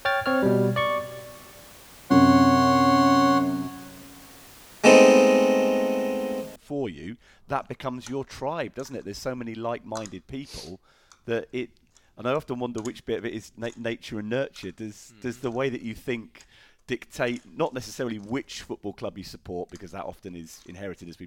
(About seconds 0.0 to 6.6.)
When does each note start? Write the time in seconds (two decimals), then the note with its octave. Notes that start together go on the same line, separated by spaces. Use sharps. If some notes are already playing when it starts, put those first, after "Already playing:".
0.05 C#5 G5 F6 A6
0.26 C4 C#5 F6
0.42 B2 G3
0.76 D5 C#6
2.10 F#2 C3 C#5 F#5 C6
4.84 G#3 A3 B3 C4 D#4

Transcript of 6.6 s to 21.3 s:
for you, that becomes your tribe, doesn't it? There's so many like-minded people that it. And I often wonder which bit of it is na- nature and nurture. Does does the way that you think dictate not necessarily which football club you support because that often is inherited as we